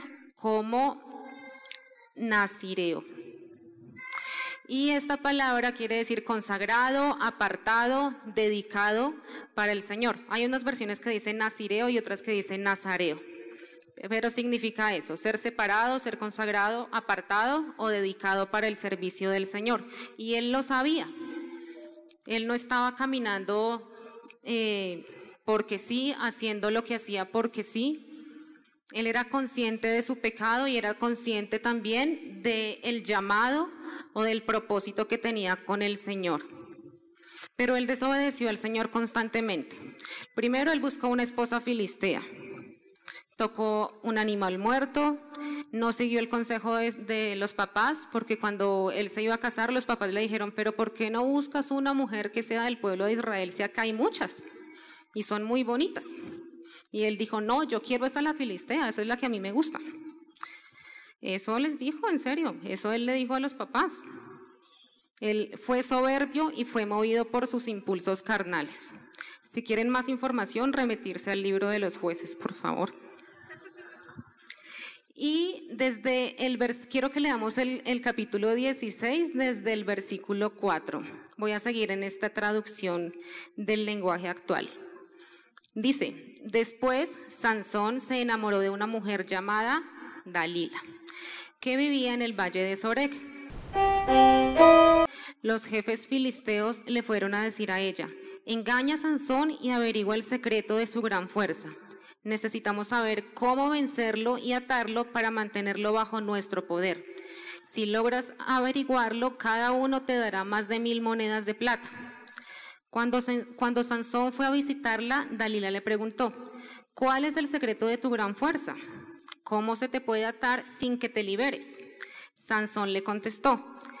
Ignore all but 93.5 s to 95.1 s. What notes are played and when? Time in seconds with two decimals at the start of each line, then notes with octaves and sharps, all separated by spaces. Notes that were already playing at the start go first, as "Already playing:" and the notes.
93.74 G4
94.08 C4 G4
94.56 E4 D#5